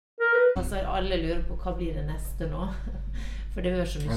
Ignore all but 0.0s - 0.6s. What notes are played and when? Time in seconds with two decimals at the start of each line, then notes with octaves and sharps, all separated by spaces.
0.20 A#4
0.34 B4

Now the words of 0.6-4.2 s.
Altså Alle lurer på hva blir det neste nå. For det gjør så mye.